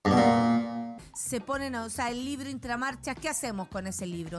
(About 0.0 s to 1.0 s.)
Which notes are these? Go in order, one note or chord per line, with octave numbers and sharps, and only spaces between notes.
G2
B2
A#2